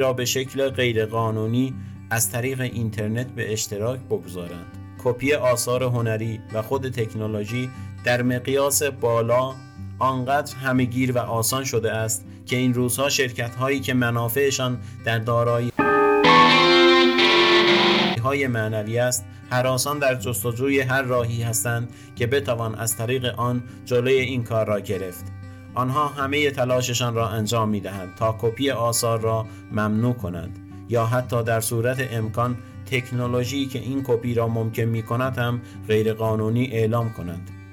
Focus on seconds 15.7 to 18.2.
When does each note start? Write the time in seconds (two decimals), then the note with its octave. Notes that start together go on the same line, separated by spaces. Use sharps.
15.79 D4 G#4 G5
16.24 E2 B4 A5 C#6
16.49 C4 F4
17.19 G3 A3
17.68 D2 G2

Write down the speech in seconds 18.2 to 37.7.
های معنوی است حراسان در جستجوی هر راهی هستند که بتوان از طریق آن جلوی این کار را گرفت. آنها همه تلاششان را انجام می دهند تا کپی آثار را ممنوع کنند یا حتی در صورت امکان تکنولوژی که این کپی را ممکن می کند هم غیرقانونی اعلام کنند.